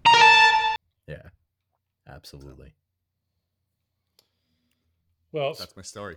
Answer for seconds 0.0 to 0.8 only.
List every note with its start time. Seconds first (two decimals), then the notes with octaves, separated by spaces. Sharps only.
0.06 A#5
0.13 A#4
0.21 A5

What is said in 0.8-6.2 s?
yeah, absolutely. Well, That's my story.